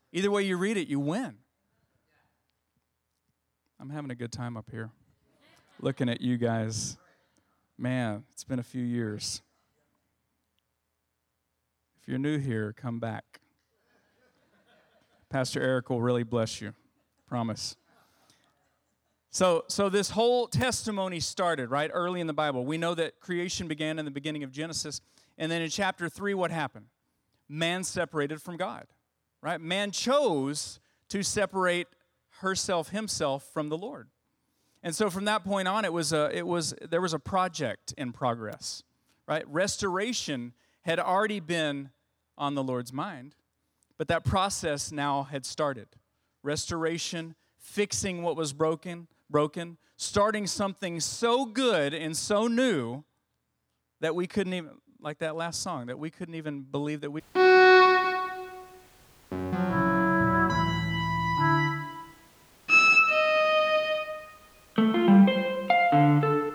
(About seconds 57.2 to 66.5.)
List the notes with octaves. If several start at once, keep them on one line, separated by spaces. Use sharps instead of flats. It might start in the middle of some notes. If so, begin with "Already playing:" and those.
F#4
F#2
F3 F#3
A#1 C#3 E4
E1 A#2
C#2 A2 E3 B5
D3 E4
E6
D#5
A3
F4
G3
C5
F5
D3
A4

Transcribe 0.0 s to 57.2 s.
Either way you read it, you win. I'm having a good time up here looking at you guys. Man, it's been a few years. If you're new here, come back. Pastor Eric will really bless you. Promise. So, so this whole testimony started right early in the Bible. We know that creation began in the beginning of Genesis, and then in chapter three, what happened? Man separated from God. Right? Man chose to separate herself, himself from the Lord. And so from that point on, it was a, it was there was a project in progress. Right? Restoration had already been on the Lord's mind, but that process now had started. Restoration, fixing what was broken, broken, starting something so good and so new that we couldn't even, like that last song, that we couldn't even believe that we